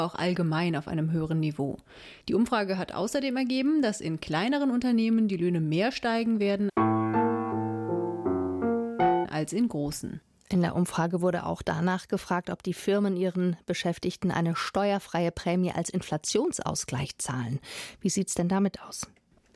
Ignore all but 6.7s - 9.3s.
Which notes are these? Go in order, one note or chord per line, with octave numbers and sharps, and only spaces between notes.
A2 C#6
A#3 A5
A2
F3
F#2
A#3
F3 F#5